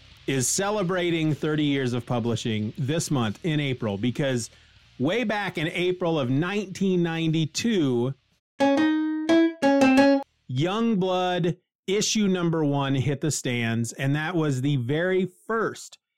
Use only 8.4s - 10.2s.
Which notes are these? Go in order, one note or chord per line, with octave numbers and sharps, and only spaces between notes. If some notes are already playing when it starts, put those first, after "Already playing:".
C#4
D#4
E4
C#4
C4
C#4